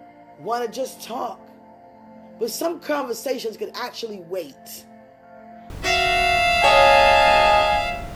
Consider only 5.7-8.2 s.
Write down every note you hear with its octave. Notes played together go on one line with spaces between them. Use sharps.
F#4 E5 F5
C#5 D#5 G#5 A5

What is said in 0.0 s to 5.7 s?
want to just talk. But some conversations can actually wait.